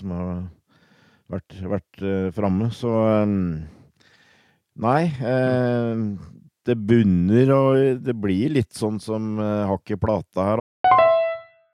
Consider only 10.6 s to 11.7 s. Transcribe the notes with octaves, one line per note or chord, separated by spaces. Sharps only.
F#5
C6
E5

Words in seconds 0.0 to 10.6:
som har vært, vært uh, framme. Så um, Nei. Uh, det bunner og det blir litt sånn som hakk i plata her,